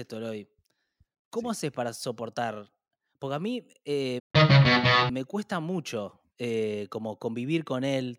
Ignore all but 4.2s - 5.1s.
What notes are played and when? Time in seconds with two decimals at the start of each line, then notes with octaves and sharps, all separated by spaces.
4.35 D#3
4.50 C#3
4.65 B2
4.84 B2